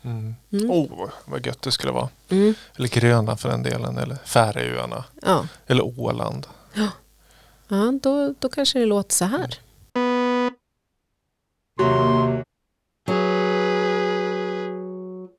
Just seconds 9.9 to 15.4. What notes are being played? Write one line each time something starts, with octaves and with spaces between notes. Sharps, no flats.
B3
D#2 C3 F#3 A#3 C6
F#3 G#4 B4